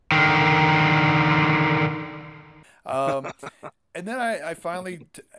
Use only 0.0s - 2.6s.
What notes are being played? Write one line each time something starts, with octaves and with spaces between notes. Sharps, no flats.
D3 D#3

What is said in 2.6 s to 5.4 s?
Um, and then I, I finally t-